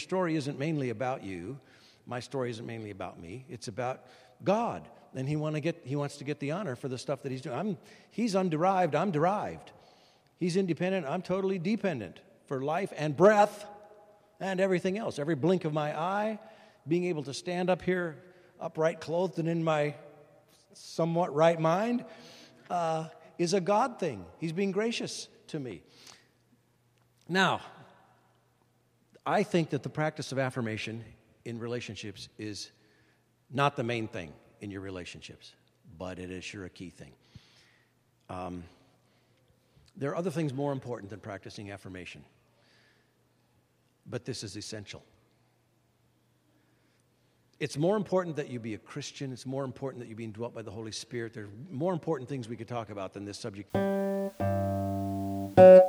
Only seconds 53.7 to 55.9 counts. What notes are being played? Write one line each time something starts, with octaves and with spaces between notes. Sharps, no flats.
G3
G2
F#3